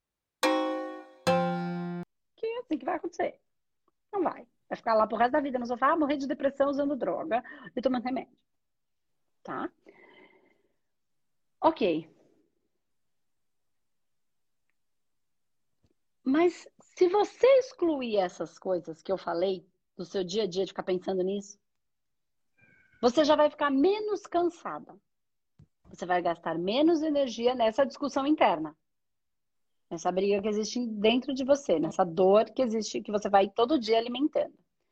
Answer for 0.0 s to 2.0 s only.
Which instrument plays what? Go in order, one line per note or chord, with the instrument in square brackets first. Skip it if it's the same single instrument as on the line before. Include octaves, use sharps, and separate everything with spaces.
[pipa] C4 D#4 F#4
[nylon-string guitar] F3 [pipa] C4